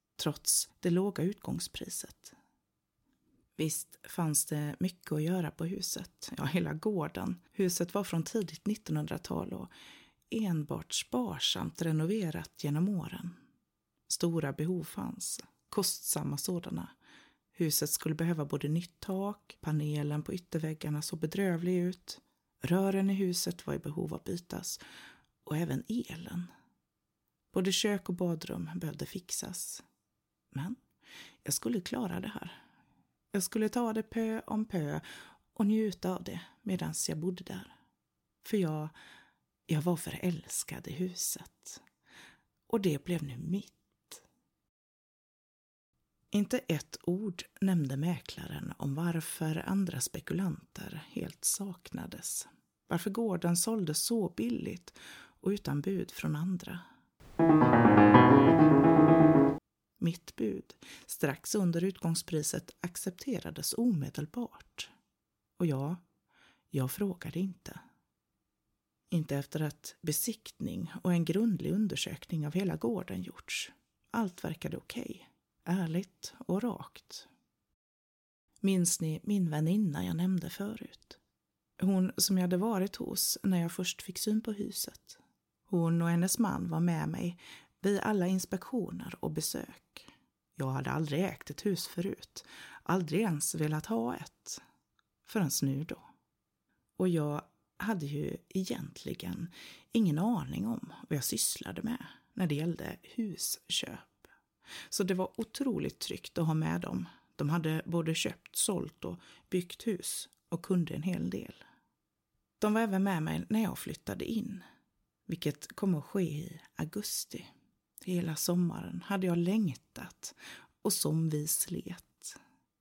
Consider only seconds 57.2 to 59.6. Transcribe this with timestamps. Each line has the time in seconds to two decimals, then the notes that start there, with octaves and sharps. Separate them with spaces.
57.39 E3
57.49 D#3
57.61 B2
57.73 A#2
57.85 G#2
57.97 G#2
58.14 B2
58.30 C#3
58.47 E3
58.59 D#3
58.71 C#3
58.84 E3
58.96 D#3
59.08 E3
59.20 D#3
59.35 C#3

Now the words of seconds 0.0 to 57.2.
trots det låga utgångspriset. Visst fanns det mycket att göra på huset, ja hela gården. Huset var från tidigt 1900-tal och enbart sparsamt renoverat genom åren. Stora behov fanns, kostsamma sådana. Huset skulle behöva både nytt tak, panelen på ytterväggarna såg bedrövlig ut, rören i huset var i behov av bytas och även elen. Både kök och badrum behövde fixas. Men jag skulle klara det här. Jag skulle ta det pö om pö och njuta av det medan jag bodde där. För jag, jag var förälskad i huset. Och det blev nu mitt. Inte ett ord nämnde mäklaren om varför andra spekulanter helt saknades. Varför gården såldes så billigt och utan bud från andra.